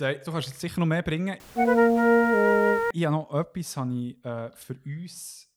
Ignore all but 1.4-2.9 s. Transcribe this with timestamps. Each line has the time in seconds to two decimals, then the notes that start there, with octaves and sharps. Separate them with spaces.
1.57 A#3 F#5
1.66 B4
1.76 A#4
1.95 A#4
2.34 G#3